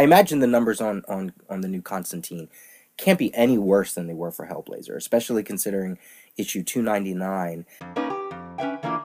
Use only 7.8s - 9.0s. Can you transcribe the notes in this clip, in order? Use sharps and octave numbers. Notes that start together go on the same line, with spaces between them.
F2
A#3 C#4 D#4 B4 D#5
G4
F2
C#4 B4 E5 G5
E3 A3 A#3 D4 E4 F4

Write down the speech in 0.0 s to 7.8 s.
imagine the numbers on, on, on the new constantine can't be any worse than they were for hellblazer especially considering issue 299